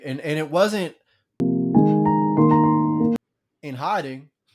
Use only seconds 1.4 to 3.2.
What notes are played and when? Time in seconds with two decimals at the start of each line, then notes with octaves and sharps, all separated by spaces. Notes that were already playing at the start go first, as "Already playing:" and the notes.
Already playing: C3 F3 A#3
1.74 D#3 G#3 G#5
2.05 A#5
2.37 D#3 A#3 C6
2.51 A#5
2.64 C6
3.00 A#3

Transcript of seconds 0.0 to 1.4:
And and it wasn't